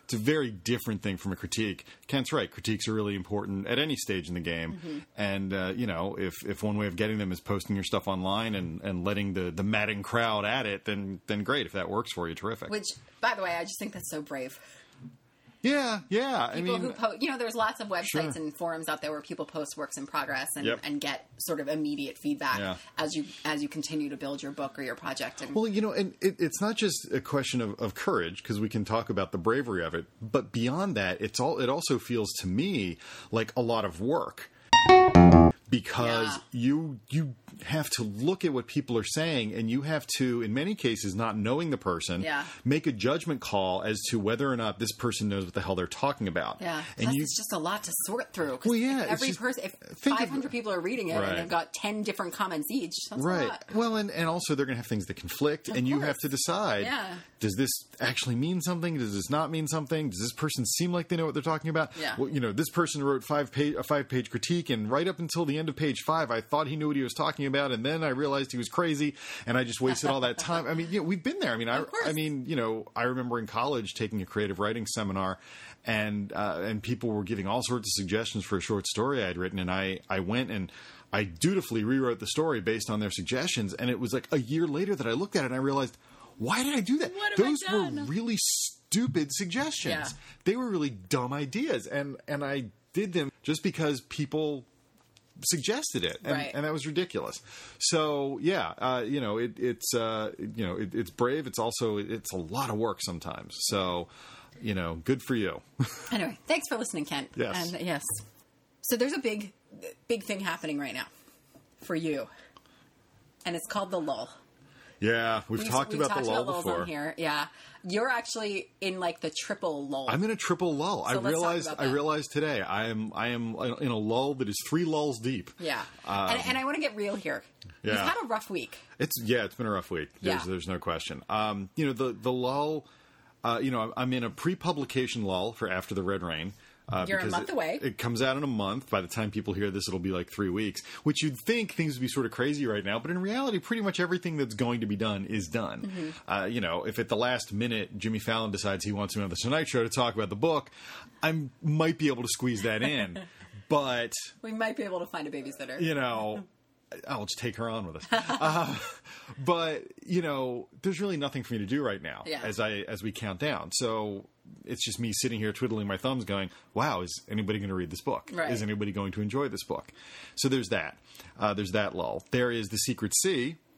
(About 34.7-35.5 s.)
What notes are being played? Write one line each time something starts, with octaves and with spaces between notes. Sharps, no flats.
A#5
F#4
F2
E2